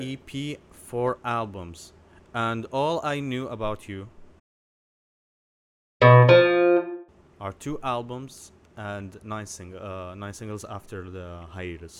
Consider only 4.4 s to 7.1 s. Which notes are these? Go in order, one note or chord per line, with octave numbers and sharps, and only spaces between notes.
B2
F3